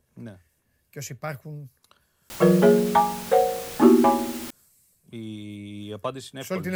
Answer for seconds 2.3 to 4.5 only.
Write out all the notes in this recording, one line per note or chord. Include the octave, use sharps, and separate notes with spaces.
E3 F#3 F4 A#4 B4
A#3 G#4 C#5 E5
E5 G#5 A#5 D6
A#4 C5 C#5 F#5
A#3 B3 D#4 E4 F#4 G4
C#5 E5 G#5 B5 D6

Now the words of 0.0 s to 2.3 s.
Ναι. Και όσοι υπάρχουν